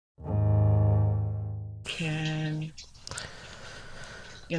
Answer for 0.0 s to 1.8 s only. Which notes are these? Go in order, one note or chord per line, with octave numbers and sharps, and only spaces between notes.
D#2 G#2